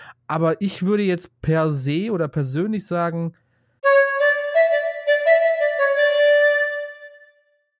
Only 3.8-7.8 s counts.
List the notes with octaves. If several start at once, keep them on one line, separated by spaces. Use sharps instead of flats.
C#5
D5
E5
D5
D5
E5
E5
D5
C#5
D5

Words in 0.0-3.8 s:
Aber ich würde jetzt per se oder persönlich sagen,